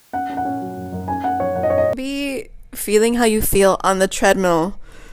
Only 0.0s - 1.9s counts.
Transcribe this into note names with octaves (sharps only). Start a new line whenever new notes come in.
C#4 F#5
C#4
F#5
C#4
F#3
F#2
F#2
C#4 G#5
C#4 F#5
F#2 C#5
F#2 F#5
D#5
C#5
D#5